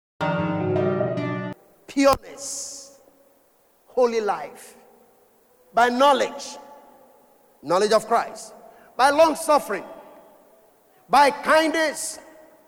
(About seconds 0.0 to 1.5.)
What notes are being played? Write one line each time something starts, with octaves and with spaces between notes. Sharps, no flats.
D#3 F3 D4 D5 F6 C#7 E7
G#2 D#4
C#3 F#4
E3 G3 F#4 A4 D#5
B2 F3 D#5
F#3 D4